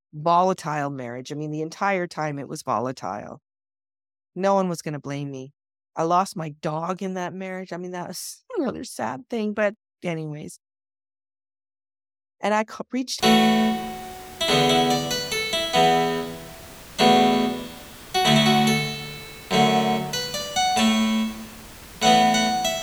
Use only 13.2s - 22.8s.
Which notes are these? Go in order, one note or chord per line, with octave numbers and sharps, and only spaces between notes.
A2 E3 A3 F#4
E4
E2 D3 B3 D4
E4
D5
B4
A4
E4
E2 E3 B3
E2 B2 A3 D4
F#4
D2 D3 A3 E4
E4
F#4
A4
F#2 D3 A3
B4
D5
F#5
A2 A3 A5
A2 E3 B3 F#5
F#5
E5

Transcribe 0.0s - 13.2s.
volatile marriage i mean the entire time it was volatile no one was going to blame me I lost my dog in that marriage. I mean, that was another sad thing, but anyways. And I reached